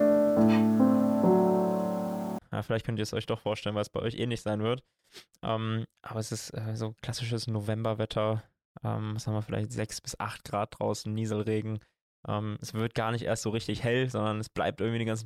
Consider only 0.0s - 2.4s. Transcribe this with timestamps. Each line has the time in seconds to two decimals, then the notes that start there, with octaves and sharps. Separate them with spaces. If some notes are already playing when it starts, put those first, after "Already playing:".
Already playing: A3 D4
0.37 A2
0.80 C4
1.23 F#3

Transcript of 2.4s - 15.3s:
Ja, vielleicht könnt ihr es euch doch vorstellen, weil es bei euch ähnlich eh sein wird. Ähm, aber es ist äh, so klassisches Novemberwetter. Ähm, was haben wir vielleicht? 6 bis 8 Grad draußen, Nieselregen. Ähm, es wird gar nicht erst so richtig hell, sondern es bleibt irgendwie den ganzen